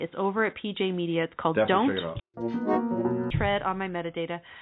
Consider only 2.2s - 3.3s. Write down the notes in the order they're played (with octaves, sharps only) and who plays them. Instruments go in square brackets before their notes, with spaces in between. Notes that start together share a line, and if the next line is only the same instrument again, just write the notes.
[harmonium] A#2 [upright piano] A#3
[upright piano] B3
[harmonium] G#3 D#4 F#4
[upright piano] A#3
[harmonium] A#2 [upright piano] F#3
[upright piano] B2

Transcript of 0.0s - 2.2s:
It's over at PJ Media. It's called Definitely Don't.